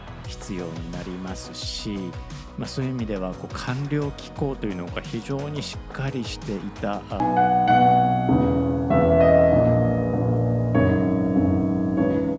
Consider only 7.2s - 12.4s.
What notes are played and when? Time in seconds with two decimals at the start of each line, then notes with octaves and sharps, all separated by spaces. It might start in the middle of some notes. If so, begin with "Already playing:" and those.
Already playing: B1 B2 G#5
7.37 F#5
7.67 B1 B2 F#5
8.29 E1 E2 C#3
8.90 E1 E2 C#3 E5
9.21 D#5
9.52 A#1 A#2
10.13 A#1 A#2
10.74 G#1 F#2 C#3 C#5
11.36 G#1 F#2 C#3
11.97 C#2 C#3 E3 C#5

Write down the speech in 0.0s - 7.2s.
必要になりますし、まあ、そういう意味ではこう官僚機構というのが非常にしっかりしていた